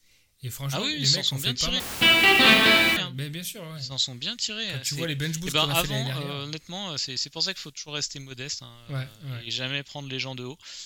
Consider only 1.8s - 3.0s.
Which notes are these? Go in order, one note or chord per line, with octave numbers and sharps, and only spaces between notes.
E4
G4
C4
A3
E4